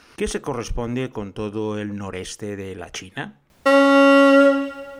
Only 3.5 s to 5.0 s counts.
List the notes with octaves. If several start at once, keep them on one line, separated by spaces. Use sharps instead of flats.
C#4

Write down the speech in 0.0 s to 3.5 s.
que se corresponde con todo el noreste de la China.